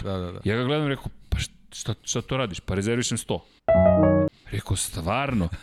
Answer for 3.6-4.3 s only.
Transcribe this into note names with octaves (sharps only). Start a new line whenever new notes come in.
E5
F#2
D#5
D#3
C#5